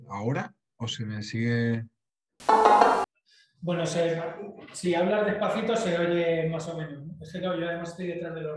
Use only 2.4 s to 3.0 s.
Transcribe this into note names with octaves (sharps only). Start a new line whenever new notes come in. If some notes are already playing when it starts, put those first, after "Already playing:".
A3 A4
G#3 G#4
G3 G4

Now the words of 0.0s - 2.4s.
¿ahora? ¿O se me sigue.?